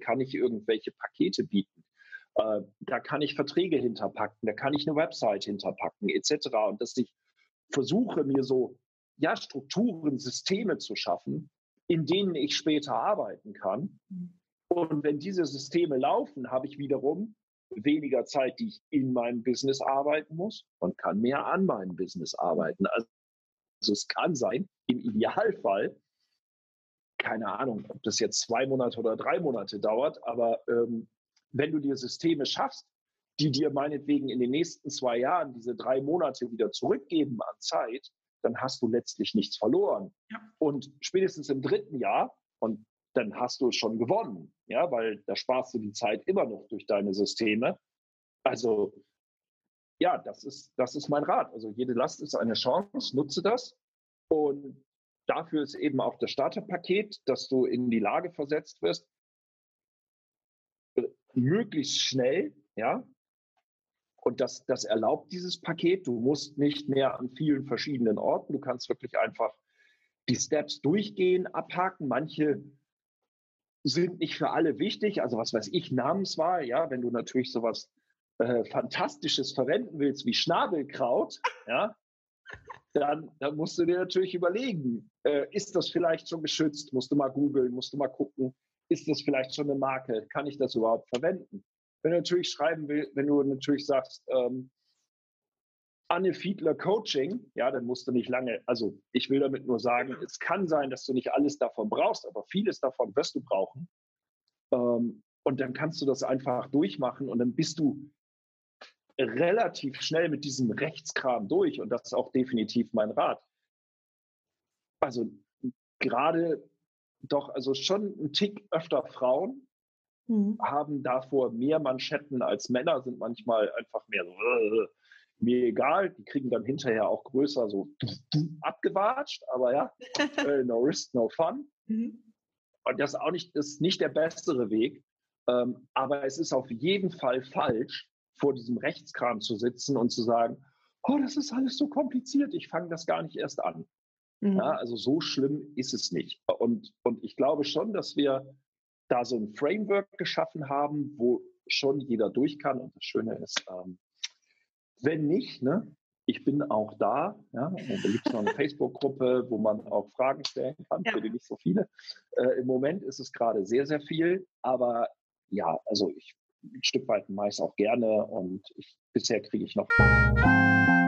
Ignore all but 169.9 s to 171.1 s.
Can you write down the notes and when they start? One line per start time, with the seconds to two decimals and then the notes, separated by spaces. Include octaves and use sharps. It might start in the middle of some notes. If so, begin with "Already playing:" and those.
Already playing: A#4
169.99 C2 A#2 G#3
170.36 A#4
170.43 G#2 F3 C4 C5
170.87 F3 C4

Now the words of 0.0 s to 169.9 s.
Kann ich irgendwelche Pakete bieten? Äh, da kann ich Verträge hinterpacken, da kann ich eine Website hinterpacken, etc. Und dass ich versuche, mir so ja, Strukturen, Systeme zu schaffen, in denen ich später arbeiten kann. Und wenn diese Systeme laufen, habe ich wiederum weniger Zeit, die ich in meinem Business arbeiten muss und kann mehr an meinem Business arbeiten. Also es kann sein, im Idealfall, keine Ahnung, ob das jetzt zwei Monate oder drei Monate dauert, aber ähm, wenn du dir Systeme schaffst, die dir meinetwegen in den nächsten zwei Jahren diese drei Monate wieder zurückgeben an Zeit, dann hast du letztlich nichts verloren. Ja. Und spätestens im dritten Jahr, und dann hast du es schon gewonnen, ja, weil da sparst du die Zeit immer noch durch deine Systeme. Also, ja, das ist, das ist mein Rat. Also jede Last ist eine Chance, nutze das. Und dafür ist eben auch das Starterpaket, dass du in die Lage versetzt wirst, möglichst schnell, ja. Und das, das erlaubt dieses Paket. Du musst nicht mehr an vielen verschiedenen Orten. Du kannst wirklich einfach die Steps durchgehen, abhaken. Manche sind nicht für alle wichtig. Also was weiß ich, Namenswahl, ja, wenn du natürlich sowas äh, Fantastisches verwenden willst wie Schnabelkraut, ja, dann, dann musst du dir natürlich überlegen, äh, ist das vielleicht schon geschützt? Musst du mal googeln, musst du mal gucken ist das vielleicht schon eine Marke? Kann ich das überhaupt verwenden? Wenn du natürlich schreiben willst, wenn du natürlich sagst, ähm, Anne Fiedler Coaching, ja, dann musst du nicht lange, also ich will damit nur sagen, es kann sein, dass du nicht alles davon brauchst, aber vieles davon wirst du brauchen. Ähm, und dann kannst du das einfach durchmachen und dann bist du relativ schnell mit diesem Rechtskram durch und das ist auch definitiv mein Rat. Also gerade doch also schon ein Tick öfter Frauen mhm. haben davor mehr Manschetten als Männer, sind manchmal einfach mehr so, äh, mir egal, die kriegen dann hinterher auch größer so abgewatscht, aber ja, äh, no risk, no fun. Mhm. Und das ist auch nicht, ist nicht der bessere Weg. Ähm, aber es ist auf jeden Fall falsch, vor diesem Rechtskram zu sitzen und zu sagen, oh, das ist alles so kompliziert, ich fange das gar nicht erst an. Mhm. Ja, also so schlimm ist es nicht. Und, und ich glaube schon, dass wir da so ein Framework geschaffen haben, wo schon jeder durch kann. Und das Schöne ist, ähm, wenn nicht, ne, ich bin auch da. Ja? Da gibt es noch eine Facebook-Gruppe, wo man auch Fragen stellen kann, ja. für die nicht so viele. Äh, Im Moment ist es gerade sehr, sehr viel, aber ja, also ich ein Stück weit meist auch gerne und ich, bisher kriege ich noch